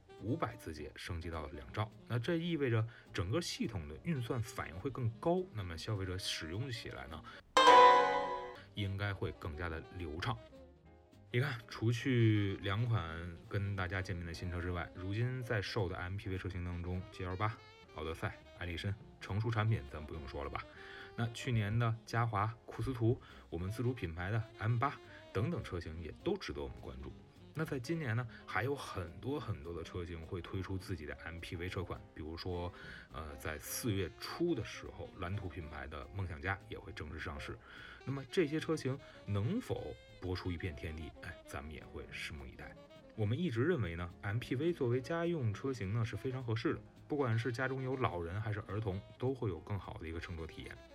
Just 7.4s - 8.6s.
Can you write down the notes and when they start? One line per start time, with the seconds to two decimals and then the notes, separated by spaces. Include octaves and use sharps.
7.57 C5
7.67 C#3 F#3 B3 B4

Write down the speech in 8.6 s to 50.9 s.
应该会更加的流畅。你看，除去两款跟大家见面的新车之外，如今在售的 MPV 车型当中，GL8、奥德赛、艾力绅成熟产品咱不用说了吧？那去年的嘉华、库斯图，我们自主品牌的 M8 等等车型也都值得我们关注。那在今年呢，还有很多很多的车型会推出自己的 MPV 车款，比如说，呃，在四月初的时候，蓝图品牌的梦想家也会正式上市。那么这些车型能否搏出一片天地？哎，咱们也会拭目以待。我们一直认为呢，MPV 作为家用车型呢是非常合适的，不管是家中有老人还是儿童，都会有更好的一个乘坐体验。